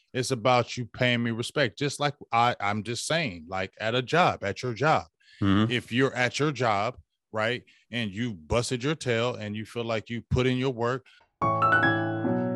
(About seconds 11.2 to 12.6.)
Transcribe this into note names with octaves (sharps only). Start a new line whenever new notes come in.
A2 E3 C#6
E6
F#6
A2 E3 G#6
B2 F#3